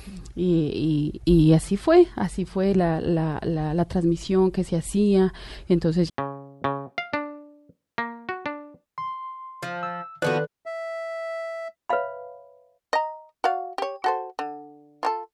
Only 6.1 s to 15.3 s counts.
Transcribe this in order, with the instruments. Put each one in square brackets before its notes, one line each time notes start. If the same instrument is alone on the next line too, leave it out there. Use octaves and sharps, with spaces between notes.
[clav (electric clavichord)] C#3
C#3
F5
D4
A#3
F#4
D4
[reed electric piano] C6
[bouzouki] F3
[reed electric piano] E6
[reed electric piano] D#3 D5 F#6 [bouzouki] F3 B3 F#4 [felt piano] A4 B4
[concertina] E5
[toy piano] B4 C#5 E5 F5 B5
[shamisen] D#5 A#5
F#4 D5 F5
G4 C#5
F#4 A4 C5
D3
F4 G4 A4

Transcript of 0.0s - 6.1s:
y, y, así fue, así fue la, la, la, transmisión que se hacía. Entonces